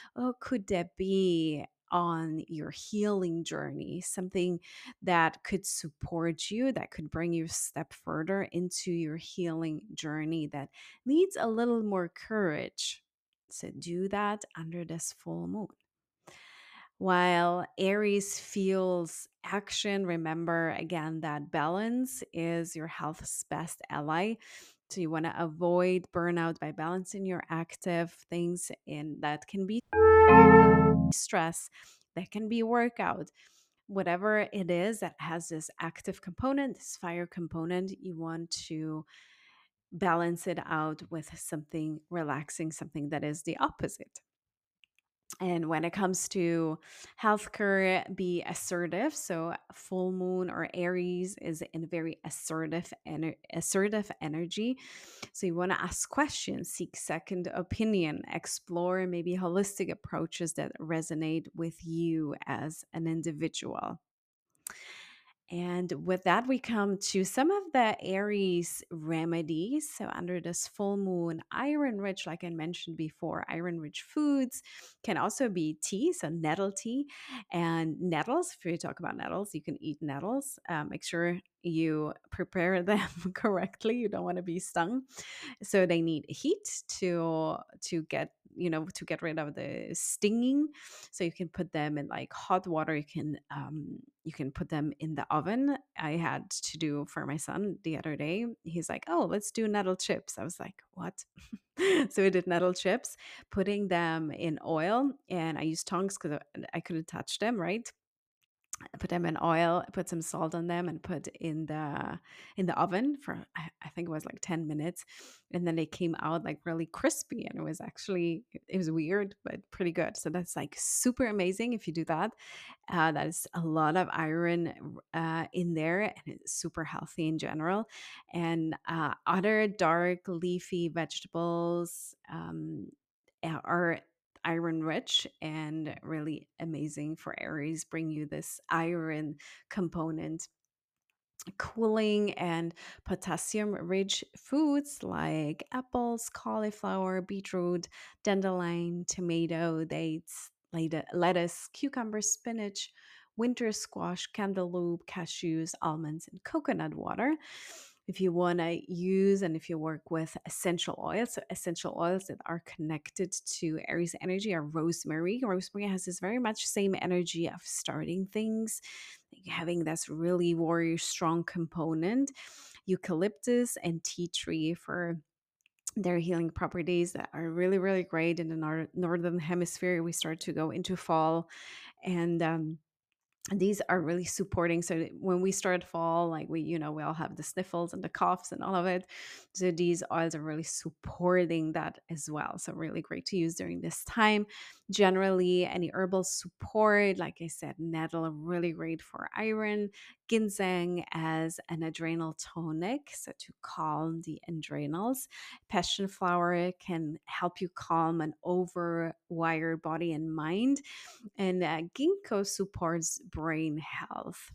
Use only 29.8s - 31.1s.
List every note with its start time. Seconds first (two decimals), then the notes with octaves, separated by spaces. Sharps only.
29.93 E2 A4
30.28 C#3 F3 G#3 C4
30.62 D#3